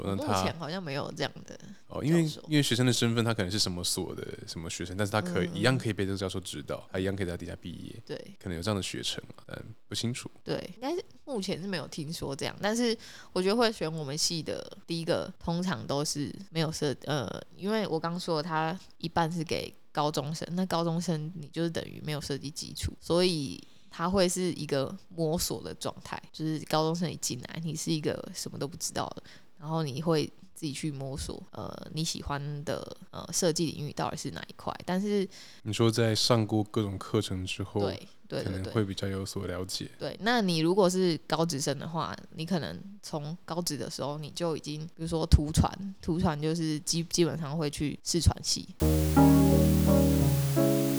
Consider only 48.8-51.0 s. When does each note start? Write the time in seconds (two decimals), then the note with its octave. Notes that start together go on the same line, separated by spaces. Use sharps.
48.82 D#2
49.17 D#3 G3 C#4
49.52 D#2
49.87 D#3 G3 C#4
50.22 C#3
50.56 G#3 C#4 E4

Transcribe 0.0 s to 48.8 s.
那他目前好像没有这样的哦，因为因为学生的身份，他可能是什么所的什么学生，但是他可以、嗯、一样可以被这个教授指导，他一样可以在底下毕业。对，可能有这样的学程，但不清楚。对，应该是目前是没有听说这样，但是我觉得会选我们系的第一个，通常都是没有设呃，因为我刚说他一半是给高中生，那高中生你就是等于没有设计基础，所以。他会是一个摸索的状态，就是高中生一进来，你是一个什么都不知道的，然后你会自己去摸索，呃，你喜欢的呃设计领域到底是哪一块？但是你说在上过各种课程之后，对对，可能会比较有所了解。对，那你如果是高职生的话，你可能从高职的时候你就已经，比如说图传，图传就是基基本上会去视传系。